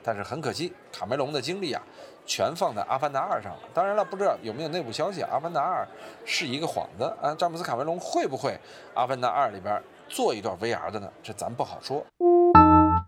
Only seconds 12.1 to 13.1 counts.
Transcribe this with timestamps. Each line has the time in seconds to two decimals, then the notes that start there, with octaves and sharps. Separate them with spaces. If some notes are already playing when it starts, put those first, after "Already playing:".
12.21 F4
12.55 F2 D#4 A5 E6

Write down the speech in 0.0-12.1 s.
但是很可惜，卡梅隆的精力啊，全放在《阿凡达二》上了。当然了，不知道有没有内部消息，《阿凡达二》是一个幌子啊。詹姆斯·卡梅隆会不会《阿凡达二》里边 做一段 VR 的呢？这咱不好说。